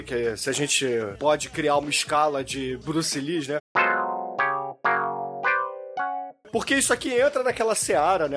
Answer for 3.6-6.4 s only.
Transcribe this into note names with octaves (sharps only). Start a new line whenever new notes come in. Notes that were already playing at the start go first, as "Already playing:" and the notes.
F#3 G#3 B3 F4 A4 C5
C#3 G4 C#5
C#3 F#3 A#3
G4 B4 C5 D5 G5
C#4 F#5